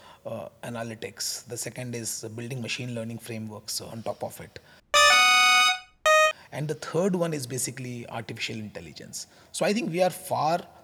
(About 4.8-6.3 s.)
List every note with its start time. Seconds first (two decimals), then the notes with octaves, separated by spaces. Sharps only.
4.94 D5 D#6 A6
5.10 F#5 D#6
6.06 D#5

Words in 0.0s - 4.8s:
uh, analytics, the second is building machine learning frameworks on top of it.